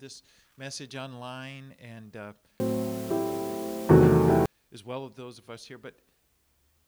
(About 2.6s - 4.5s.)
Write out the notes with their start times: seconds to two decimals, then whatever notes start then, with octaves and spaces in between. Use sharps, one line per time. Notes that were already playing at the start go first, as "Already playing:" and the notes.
Already playing: A2 F#3 C4
3.10 E4 G4
3.89 E2 C3 D#3 F#3 A3 F#4
4.28 E4 G4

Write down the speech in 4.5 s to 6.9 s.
as well as those of us here, but